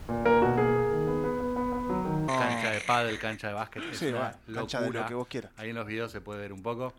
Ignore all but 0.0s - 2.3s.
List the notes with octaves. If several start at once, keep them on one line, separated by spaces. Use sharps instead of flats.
A#2
A#3 A#4
B2 F#4
A#3 G#4
A#3
D#3
B3
B3
B3
B3
B3
F#3
D#3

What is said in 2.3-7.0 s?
Cancha de pádel, cancha de básquet. Sí, bueno, cancha de lo que vos quieras. Ahí en los videos se puede ver un poco.